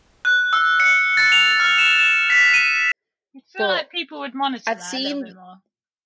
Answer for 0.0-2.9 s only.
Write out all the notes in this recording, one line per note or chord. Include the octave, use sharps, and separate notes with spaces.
F#6
E6
C#7
A6
F7
F6
E7
E7
B6
D#7